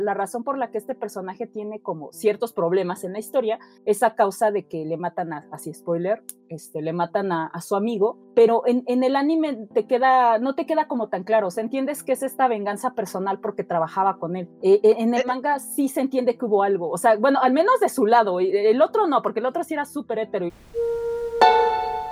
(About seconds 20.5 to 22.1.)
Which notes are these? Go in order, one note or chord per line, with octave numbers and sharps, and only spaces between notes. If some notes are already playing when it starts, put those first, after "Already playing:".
A#4
A4 F#5 A5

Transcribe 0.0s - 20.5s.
la razón por la que este personaje tiene como ciertos problemas en la historia es a causa de que le matan a, así spoiler, este, le matan a, a su amigo, pero en, en, el anime te queda, no te queda como tan claro, se entiendes que es esta venganza personal porque trabajaba con él. Eh, eh, en el manga sí se entiende que hubo algo, o sea, bueno, al menos de su lado, el otro no, porque el otro sí era súper hétero y